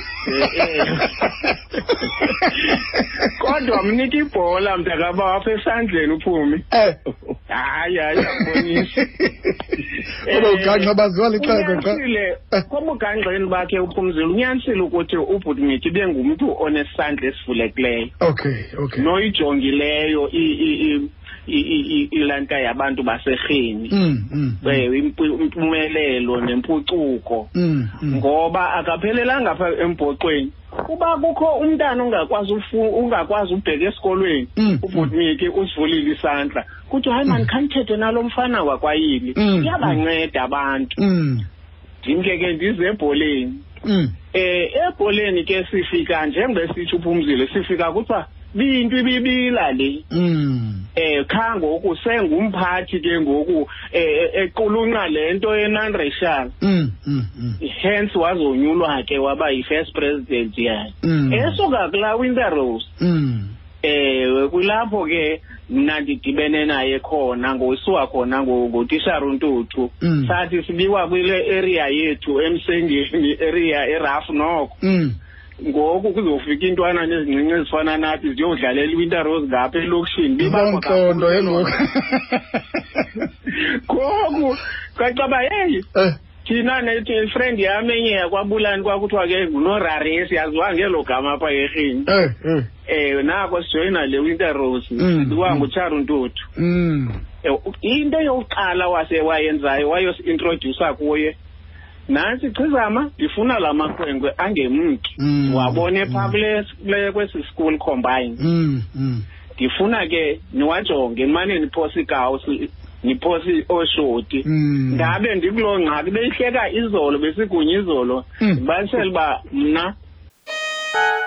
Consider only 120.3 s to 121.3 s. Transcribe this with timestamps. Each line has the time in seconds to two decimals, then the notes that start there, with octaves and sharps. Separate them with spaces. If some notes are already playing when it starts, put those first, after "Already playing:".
120.48 D#5
120.94 A4 F#5 G#5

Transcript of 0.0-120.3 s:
Eh, eh. kodwa mnika ibhola mntakaba apha esandleni uphumi. Eh. Hayi hayi akubonisi oba ugangqa baziwa lixeko xa unyanisile Eh. kobugangxeni bakhe uphumzile unyanisile ukuthi ubhutmiki ibe ngumntu onesandla esivulekileyo. Okay okay. Noyijongileyo i- i- i- i- i- i- ilanka yabantu baserheni Mm, mm, mm. Eh, impu- impumelelo nempucuko. Mm, mm. ngoba akaphelelanga pha embhoxweni uba kukho umntana ungakwazi ufu- ungakwazi ubheka esikolweni. Mm, ubhutmiki usivulile isandla. Kuthi hayi mani khanithethe nalo mfana wakwayili Mm, iyabanceda abantu. Mm, ndimke ke ndize ebholeni. Mm. eh ebholeni ke sifika njengesitsho uphumzile sifika kuthiwa binto ibibila le Mm. eh kha ngoku sengumphathi ke ngoku eh equlunqa lento yenanracial Mm, mm, mm. hence wazonyulwa ke waba yi-first president yakhe Mm. esuka kulaa winter rose Mm. ewe kulapho ke mna ndidibene naye khona ngosuka khona ngo- ngotishara untuthu Mm. sathi sibiwa kwile area yethu emsengeni area erafu noko Mm. Ngoku kuzofika intwana nezincinci ezifana nathi ziyodlalela iwinter rose ngapha elokishini bibakho Izantlondo kakhulu ke ngoku. ngoku kwacaba heyi Eh. thina nethi ifriend yam enye yakwabulani kwakuthiwa ke ngunoraresi yaziwa ngelo gama apha erhini Eh, eh. ewe nako sijoyina le winter rose Mm, siwa mm. ngutshara untuthu Mm. Eh, into yokuqala wase wayenzayo wayosintrodusa kuye nantsi chizama ndifuna la makhwenkwe angemki Mm. wabone Mm. phaa kule kule- kwesi school combine Mm. Mm. ndifuna ke niwajonge nimane niphosa ikawusi niphosa ooshoti Mm. ndabe ndikuloo ngxaki beyihleka izolo besigunye izolo Mm. ndibanisele uba mna